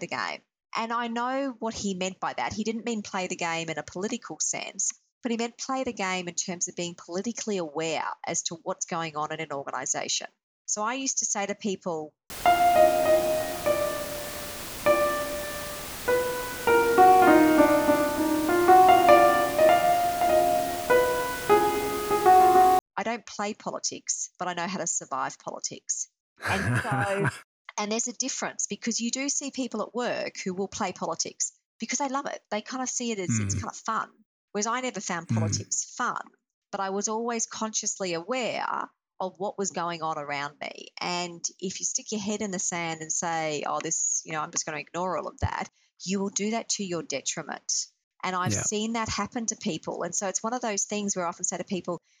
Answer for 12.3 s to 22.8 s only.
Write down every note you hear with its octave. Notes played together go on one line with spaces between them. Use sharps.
F5
D#5
D#5
D5
D5
B4
A#4
F#4
F4
D#4
D4
D4
D#4
F4
F#4
F5
D5
D#5
F5
F5
D#5
B4
G#4
G#4
F#4
F4
F#4